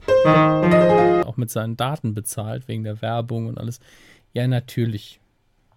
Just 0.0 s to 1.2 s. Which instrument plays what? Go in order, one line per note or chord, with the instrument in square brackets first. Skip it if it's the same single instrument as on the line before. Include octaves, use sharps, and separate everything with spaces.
[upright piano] C5
[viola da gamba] D#3
[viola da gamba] F3 [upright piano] C5
[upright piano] D#5
C5
G#4
F4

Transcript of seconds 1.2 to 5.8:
auch mit seinen Daten bezahlt, wegen der Werbung und alles. Ja, natürlich.